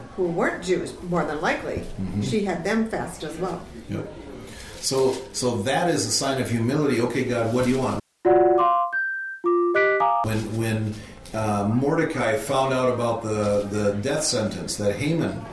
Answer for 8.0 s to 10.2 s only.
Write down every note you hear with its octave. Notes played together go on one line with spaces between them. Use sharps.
F4 F#4 D5 F#5
F5 C6 D6
G6
F4 D6
G4 D#5 D6 F#6 B6 D7
F5 G#5 A#5 D6 D#6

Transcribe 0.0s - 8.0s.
who weren't Jews, more than likely, mm-hmm. she had them fast as well. Yep. So, so that is a sign of humility. Okay, God, what do you want?